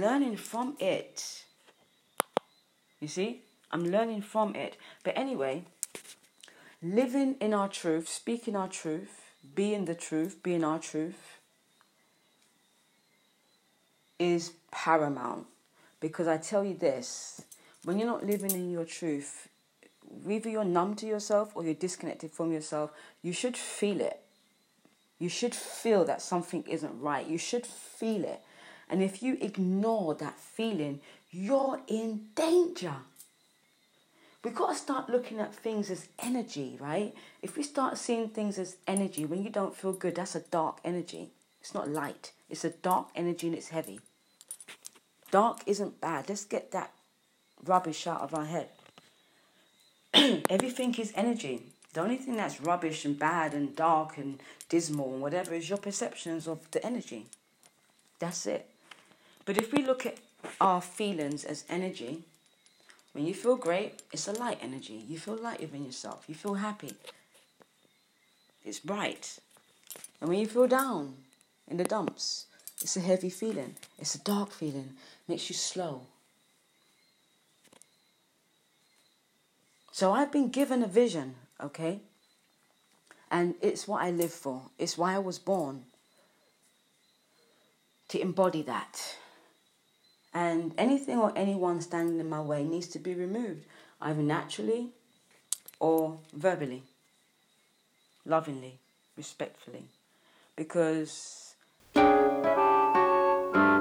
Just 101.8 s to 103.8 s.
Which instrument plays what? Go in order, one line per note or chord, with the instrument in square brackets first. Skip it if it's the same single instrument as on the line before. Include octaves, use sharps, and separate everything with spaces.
[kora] C#3 [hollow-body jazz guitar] D4 G5 [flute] G#4
[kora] C#4 E4 [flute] E5
[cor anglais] G4 [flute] A5
[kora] F#4 G4 [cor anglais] C#5
[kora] G2 C5 [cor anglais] A3 [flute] F6